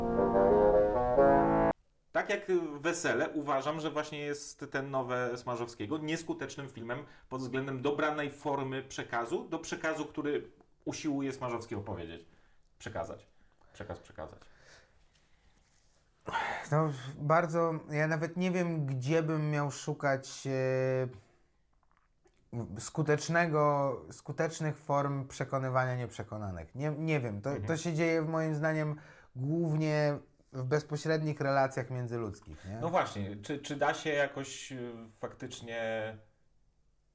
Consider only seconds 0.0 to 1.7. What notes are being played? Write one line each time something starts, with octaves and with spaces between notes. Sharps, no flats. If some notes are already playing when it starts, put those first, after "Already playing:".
Already playing: C3 F3 A#3
G2
G2
G#2
G#2
B2
A2 C#3 E3 A3 C#4